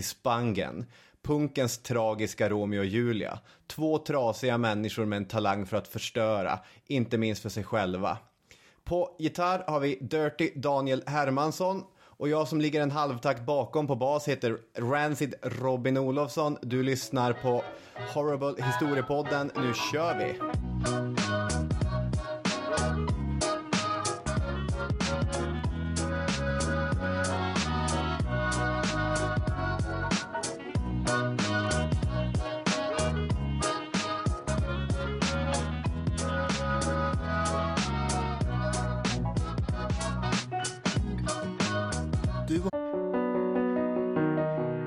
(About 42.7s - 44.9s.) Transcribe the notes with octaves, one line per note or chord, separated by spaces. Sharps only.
D4
F#3
B3
F#3
B3
D#4
F#3
D#3
D#4
B2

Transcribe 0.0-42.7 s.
Spangen. Punkens tragiska Romeo och Julia. Två trasiga människor med en talang för att förstöra, inte minst för sig själva. På gitarr har vi Dirty Daniel Hermansson. Och jag som ligger en halvtakt bakom på bas heter Rancid Robin Olofsson. Du lyssnar på Horrible Historiepodden. Nu kör vi! Du